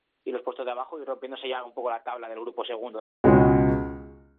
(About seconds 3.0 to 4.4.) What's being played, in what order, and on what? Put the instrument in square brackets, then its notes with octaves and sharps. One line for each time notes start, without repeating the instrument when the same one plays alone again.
[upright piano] C#2 B2 G#3 C#4 F#4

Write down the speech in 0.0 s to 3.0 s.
y los puestos de abajo y rompiéndose ya un poco la tabla del grupo segundo